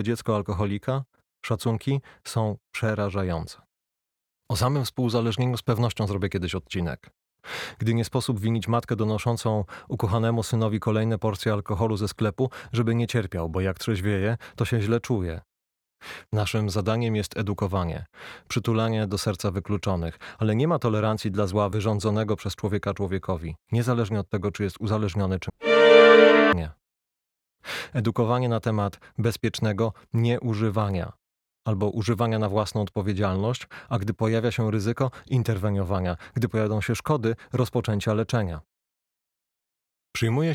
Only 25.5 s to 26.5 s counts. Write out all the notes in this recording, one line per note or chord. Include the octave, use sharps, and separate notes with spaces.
D3 A3 D4 A#4 D5